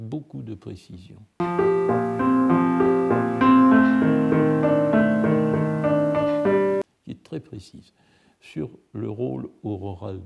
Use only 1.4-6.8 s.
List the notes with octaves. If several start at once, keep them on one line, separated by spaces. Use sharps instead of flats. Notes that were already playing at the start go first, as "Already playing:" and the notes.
Already playing: F3
G4
A#2
C4
F3
G4
A#2
C4
A3
D#3
D#3
D4
A3
D#3
D#3
D4
D4
G3